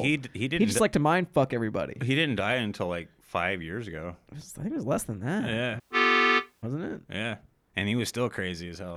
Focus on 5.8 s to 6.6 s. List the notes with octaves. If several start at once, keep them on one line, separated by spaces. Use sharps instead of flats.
B3 F4 G4 A4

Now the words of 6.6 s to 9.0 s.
wasn't it? Yeah. And he was still crazy as hell.